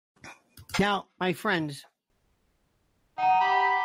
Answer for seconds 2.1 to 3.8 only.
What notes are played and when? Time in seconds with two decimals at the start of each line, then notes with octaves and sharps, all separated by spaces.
3.18 D#4 F#5 A#5
3.41 G4 B5